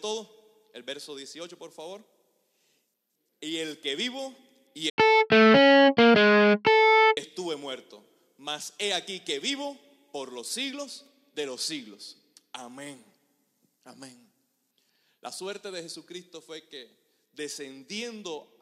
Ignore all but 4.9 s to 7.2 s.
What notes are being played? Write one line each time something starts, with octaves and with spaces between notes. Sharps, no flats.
A4
A3
C#4
A#3
G#3
A4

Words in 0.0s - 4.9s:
todo? El verso 18, por favor. Y el que vivo y